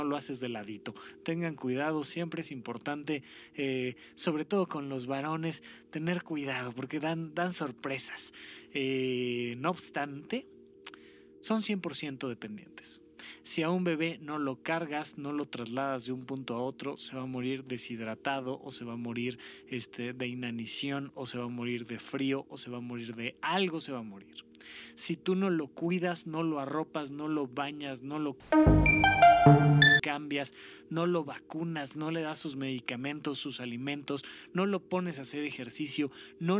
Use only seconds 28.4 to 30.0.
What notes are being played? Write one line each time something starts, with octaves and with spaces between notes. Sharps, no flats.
D#4
G#1
D7
G5
F5
D3
A6